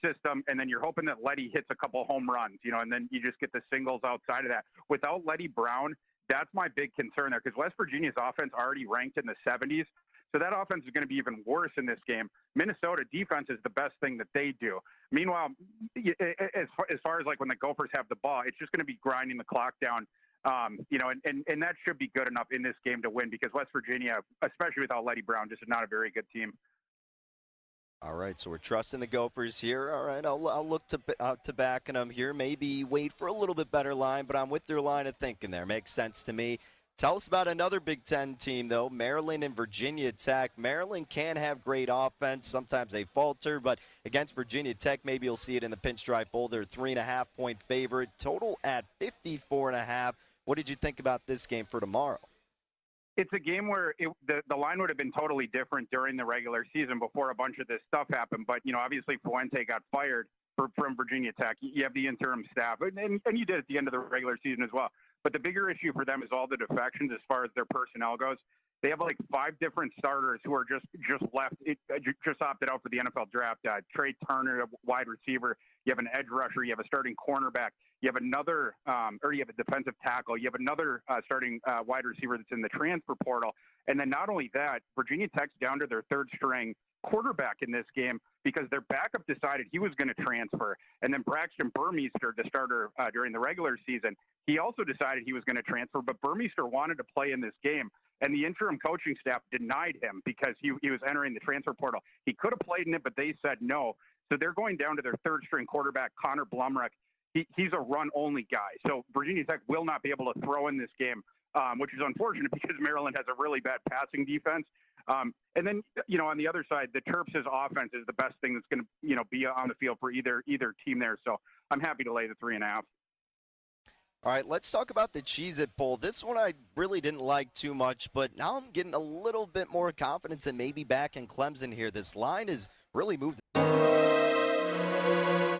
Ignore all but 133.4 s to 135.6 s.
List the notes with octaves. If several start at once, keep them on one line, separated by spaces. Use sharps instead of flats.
D#3 B3 C#4 C5 D#5 E5
F3 B4 C#5